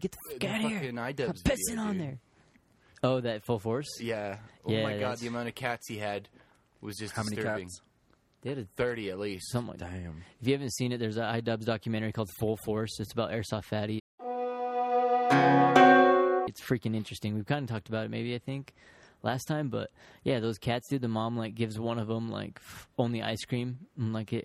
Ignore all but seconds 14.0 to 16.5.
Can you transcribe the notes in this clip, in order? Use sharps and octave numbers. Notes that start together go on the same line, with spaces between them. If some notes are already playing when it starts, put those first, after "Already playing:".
B3 B4
C#3 F3 C#4
C4 F#4 C#5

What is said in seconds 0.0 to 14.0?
Get the fuck the out of here! fucking Stop iDubbbz pissing video, on dude. there." Oh, that full force. yeah. Oh Yeah, my god, that's- the amount of cats he had was just How many disturbing. cats? They had a, Thirty at least. something like that. Damn. If you haven't seen it, there's a iDubbbz documentary called Full Force. It's about airsoft fatty.